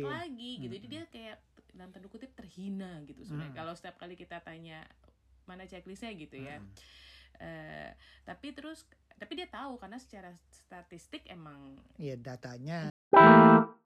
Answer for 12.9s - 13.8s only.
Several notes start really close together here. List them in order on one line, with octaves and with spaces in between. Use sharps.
G4 E4 E3 A3 A#3